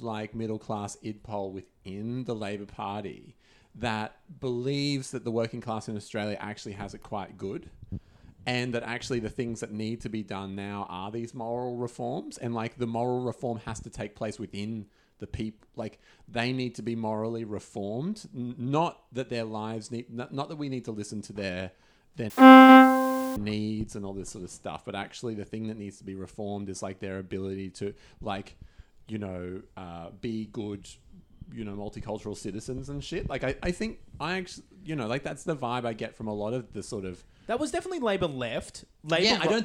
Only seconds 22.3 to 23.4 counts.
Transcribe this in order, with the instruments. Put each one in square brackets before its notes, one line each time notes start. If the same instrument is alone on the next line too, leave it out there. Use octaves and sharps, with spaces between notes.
[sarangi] C4